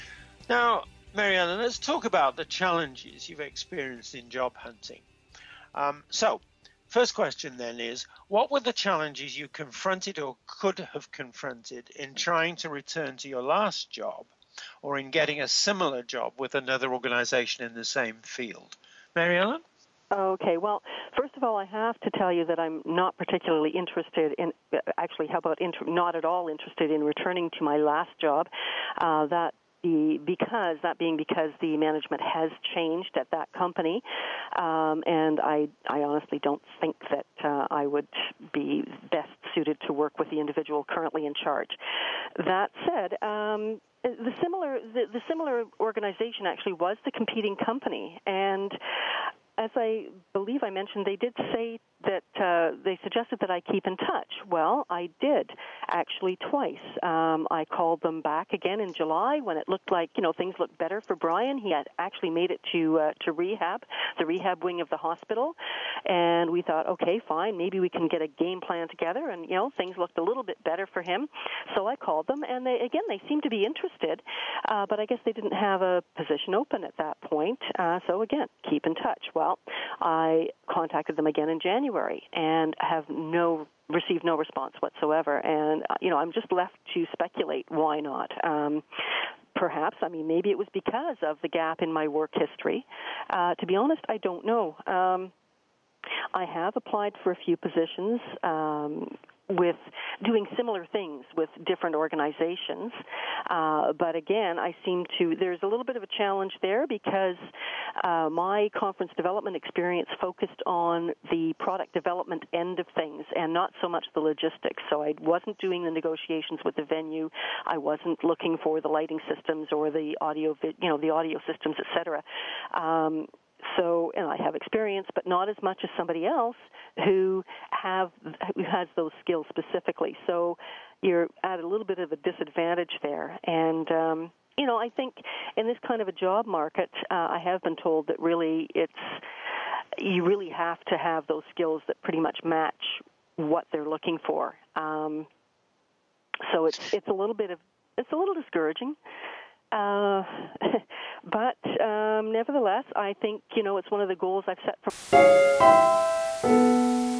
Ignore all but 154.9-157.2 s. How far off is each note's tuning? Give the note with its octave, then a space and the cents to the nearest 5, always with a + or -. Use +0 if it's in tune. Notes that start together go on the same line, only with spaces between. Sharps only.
G#4 +0 C#5 +0 F5 +0
E5 +0 G5 +0 C6 -40
B3 +0 A4 +0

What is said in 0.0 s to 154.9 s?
Now, Mary Ellen, let's talk about the challenges you've experienced in job hunting. Um, so, first question then is what were the challenges you confronted or could have confronted in trying to return to your last job or in getting a similar job with another organization in the same field? Mary Ellen? Okay, well, first of all, I have to tell you that I'm not particularly interested in, actually, how about inter- not at all interested in returning to my last job. Uh, that the because that being because the management has changed at that company, um, and I I honestly don't think that uh, I would be best suited to work with the individual currently in charge. That said. Um, the similar the, the similar organization actually was the competing company and as I believe I mentioned, they did say that uh, they suggested that I keep in touch. Well, I did actually twice. Um, I called them back again in July when it looked like you know things looked better for Brian. He had actually made it to uh, to rehab, the rehab wing of the hospital, and we thought, okay, fine, maybe we can get a game plan together. And you know things looked a little bit better for him, so I called them, and they again they seemed to be interested, uh, but I guess they didn't have a position open at that point. Uh, so again, keep in touch. Well, I contacted them again in January and have no received no response whatsoever. And uh, you know, I'm just left to speculate why not. Um, perhaps I mean maybe it was because of the gap in my work history. Uh, to be honest, I don't know. Um, I have applied for a few positions. Um, with doing similar things with different organizations. Uh, but again, I seem to, there's a little bit of a challenge there because uh, my conference development experience focused on the product development end of things and not so much the logistics. So I wasn't doing the negotiations with the venue. I wasn't looking for the lighting systems or the audio, you know, the audio systems, etc. so, and I have experience, but not as much as somebody else who have who has those skills specifically. So, you're at a little bit of a disadvantage there, and um, you know, I think in this kind of a job market, uh, I have been told that really it's you really have to have those skills that pretty much match what they're looking for. Um, so it's it's a little bit of it's a little discouraging. Uh, but um, nevertheless, I think you know it's one of the goals I've set for